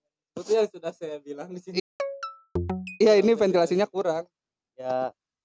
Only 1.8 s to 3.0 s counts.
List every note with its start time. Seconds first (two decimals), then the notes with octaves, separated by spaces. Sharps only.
2.00 C#5
2.23 E6
2.55 F2
2.69 F#3
2.87 D#7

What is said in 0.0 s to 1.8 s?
Itu yang sudah saya bilang di sini.